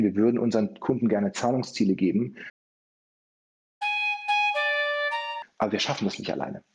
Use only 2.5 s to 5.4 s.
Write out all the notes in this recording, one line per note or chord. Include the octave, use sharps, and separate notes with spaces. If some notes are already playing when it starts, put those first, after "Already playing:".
G#5
G#5
D5
A#5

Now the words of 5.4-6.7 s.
aber wir schaffen das nicht alleine.